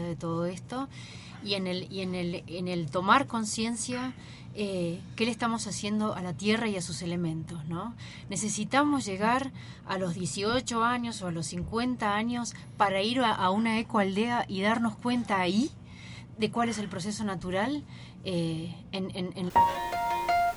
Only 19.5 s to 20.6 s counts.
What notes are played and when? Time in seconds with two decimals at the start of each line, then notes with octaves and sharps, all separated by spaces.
19.55 C#5 A#5
19.74 F4
19.92 F5
20.10 F4
20.28 F5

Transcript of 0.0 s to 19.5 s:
de todo esto? Y en el, y en el, en el tomar conciencia eh, qué le estamos haciendo a la Tierra y a sus elementos, ¿no? Necesitamos llegar a los 18 años o a los 50 años para ir a, una ecoaldea y darnos cuenta ahí de cuál es el proceso natural eh, en,